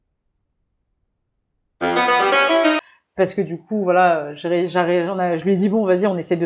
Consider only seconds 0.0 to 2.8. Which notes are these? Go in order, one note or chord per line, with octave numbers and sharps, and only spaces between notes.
F2
B3
B3
G3
C#4
E4
D#4